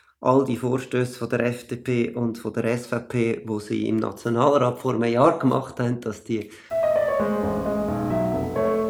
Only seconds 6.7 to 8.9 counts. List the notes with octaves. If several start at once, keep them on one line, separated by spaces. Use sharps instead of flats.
E5
D#5
D5
C#5
G#3 C5
A1
G#3 D#5
B1
F#3 E5
F1
A3 C#5